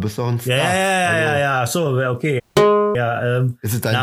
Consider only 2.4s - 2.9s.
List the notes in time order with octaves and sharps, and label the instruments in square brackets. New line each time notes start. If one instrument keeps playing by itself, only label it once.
[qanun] G#3